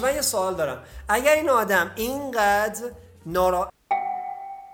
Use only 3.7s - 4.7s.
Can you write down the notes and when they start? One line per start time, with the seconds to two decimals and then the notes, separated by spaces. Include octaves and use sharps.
3.91 F#5 G5